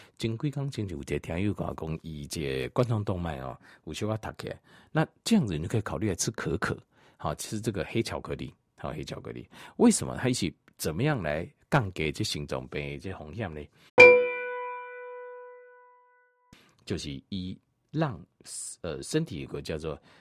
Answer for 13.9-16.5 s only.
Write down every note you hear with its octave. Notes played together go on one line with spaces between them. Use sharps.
B4 D7